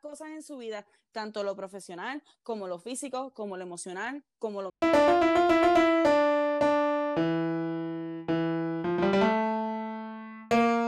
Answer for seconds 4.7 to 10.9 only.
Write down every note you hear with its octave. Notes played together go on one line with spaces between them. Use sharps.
E4
D4
F4
E4
F4
E4
F4
E4
D4
D4
E3
E3
F3
F3
G3
G3
A3
A#3